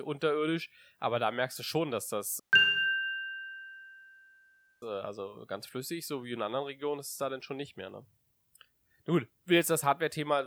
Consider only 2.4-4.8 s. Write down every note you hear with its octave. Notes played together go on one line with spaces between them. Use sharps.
G6 F7